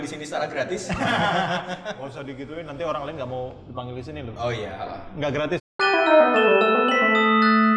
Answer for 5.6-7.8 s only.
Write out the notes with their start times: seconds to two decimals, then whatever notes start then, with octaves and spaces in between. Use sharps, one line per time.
5.79 G4 F#6 A6 D#7 G7
5.94 E4
6.06 D#4 E6
6.20 B3
6.34 A3 A6 E7 G7
6.47 G3
6.61 A3 E6
6.75 B3
6.88 C4 B6 F#7
7.02 A3
7.15 D#6
7.42 F#6 A6